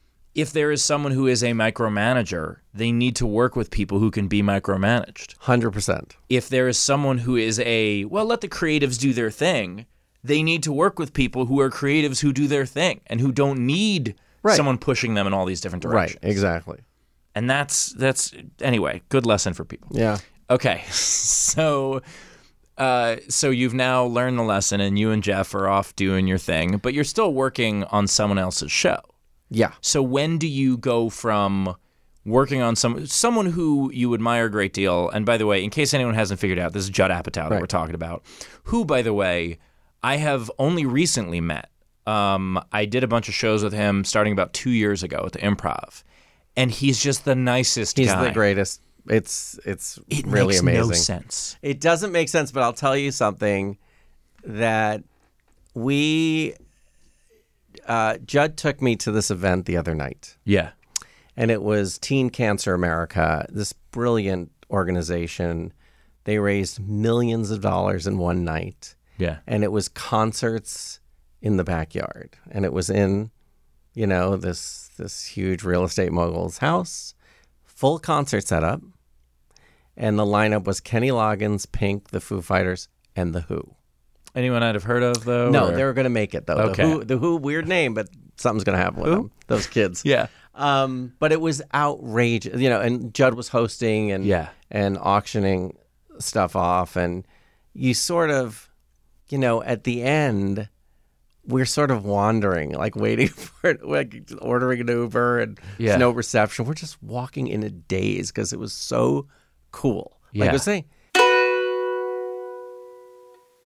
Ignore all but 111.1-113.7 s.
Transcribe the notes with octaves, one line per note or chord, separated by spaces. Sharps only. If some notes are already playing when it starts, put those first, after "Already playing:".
F#4 B4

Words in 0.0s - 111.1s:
if there is someone who is a micromanager, they need to work with people who can be micromanaged. Hundred percent. If there is someone who is a, well, let the creatives do their thing, they need to work with people who are creatives who do their thing and who don't need Right. someone pushing them in all these different directions. Right. Exactly. And that's that's anyway, good lesson for people. Yeah. Okay, so uh, so you've now learned the lesson, and you and Jeff are off doing your thing, but you're still working on someone else's show. Yeah. So when do you go from working on some someone who you admire a great deal? And by the way, in case anyone hasn't figured out, this is Judd Apatow that Right. we're talking about, who, by the way, I have only recently met. Um, I did a bunch of shows with him starting about two years ago at the Improv, and he's just the nicest He's guy. the greatest. It's it's It really makes amazing. no sense. It doesn't make sense, but I'll tell you something that we uh, Judd took me to this event the other night, Yeah. and it was Teen Cancer America, this brilliant organization. They raised millions of dollars in one night, Yeah. and it was concerts in the backyard, and it was in, you know, this this huge real estate mogul's house, full concert setup, and the lineup was Kenny Loggins, Pink, the Foo Fighters, and the Who. Anyone I'd have heard of though? No, or- they were going to make it though. Okay. The Who, the Who, weird name, but something's going to happen with them. Those kids. Yeah. Um, but it was outrageous, you know. And Judd was hosting and Yeah. and auctioning stuff off, and you sort of, you know, at the end, we're sort of wandering, like waiting for it, like ordering an Uber, and Yeah. there's no reception. We're just walking in a daze because it was so cool. Like I was saying,